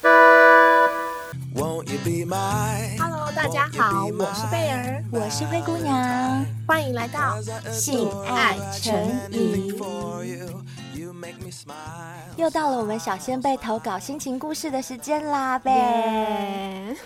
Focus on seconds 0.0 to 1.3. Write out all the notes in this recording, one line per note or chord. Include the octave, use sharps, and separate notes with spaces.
E4 B4 D5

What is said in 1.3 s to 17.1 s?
Won't you be my Hello，大家好，我是贝儿，我是灰姑娘，欢迎来到 性爱成瘾。又到了我们小仙贝投稿心情故事的时间啦，贝。